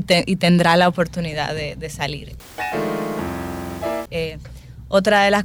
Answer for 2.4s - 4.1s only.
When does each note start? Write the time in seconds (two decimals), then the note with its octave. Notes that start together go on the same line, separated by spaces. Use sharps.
2.58 F#5 G#5 A6 A#6 D#7 E7
2.72 D#3 F3 G#3 A3 D4 F4
3.18 C2 F2
3.81 A#3 E4 D5 E5 G#5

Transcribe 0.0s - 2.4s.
tendrá la oportunidad de, salir.